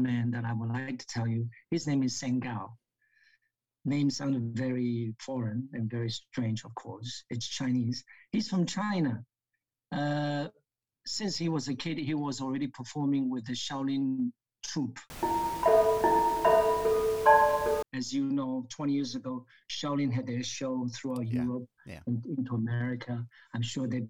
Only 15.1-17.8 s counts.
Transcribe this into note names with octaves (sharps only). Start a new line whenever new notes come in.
E4
A4 E5 B5
E4
A4 E5 B5
A4
D5 A5 C6
A4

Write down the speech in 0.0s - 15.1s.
man that I would like to tell you, his name is Seng Gao. Name sounded very foreign and very strange, of course. It's Chinese. He's from China. Uh, since he was a kid, he was already performing with the Shaolin troupe.